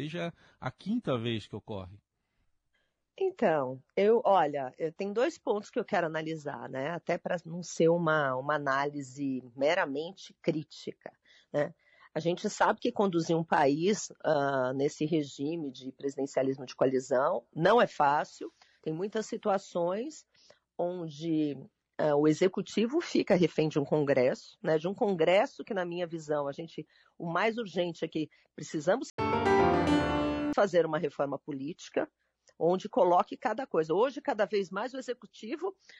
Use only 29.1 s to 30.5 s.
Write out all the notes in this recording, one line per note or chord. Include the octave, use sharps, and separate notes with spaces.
G2 D3 A3 A4
A#3 A#4
G3 G4
F2 E3 F3 F4
D4
D4
D2 D3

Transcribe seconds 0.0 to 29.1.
aí já é a quinta vez que ocorre. Então, eu, olha, eu tenho dois pontos que eu quero analisar, né? Até para não ser uma, uma análise meramente crítica, né? A gente sabe que conduzir um país uh, nesse regime de presidencialismo de coalizão não é fácil. Tem muitas situações onde uh, o executivo fica refém de um congresso, né? De um congresso que, na minha visão, a gente, o mais urgente é que precisamos